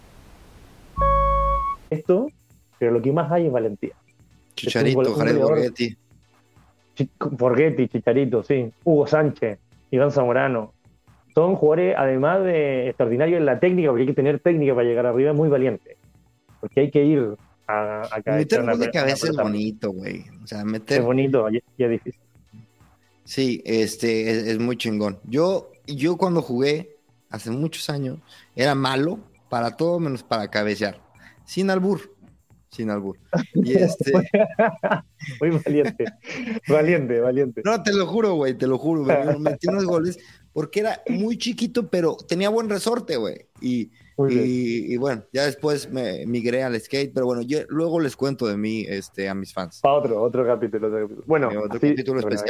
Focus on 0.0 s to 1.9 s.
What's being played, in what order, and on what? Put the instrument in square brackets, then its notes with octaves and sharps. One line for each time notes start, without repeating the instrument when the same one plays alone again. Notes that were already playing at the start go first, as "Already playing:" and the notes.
[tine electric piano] G#1 C#5 [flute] C#6